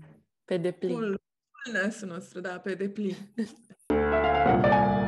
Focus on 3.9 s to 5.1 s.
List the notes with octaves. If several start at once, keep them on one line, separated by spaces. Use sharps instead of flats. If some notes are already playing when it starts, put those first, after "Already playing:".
Already playing: D2 D3
E5
F5
F5
C2 A#2 F#5
D5
G#5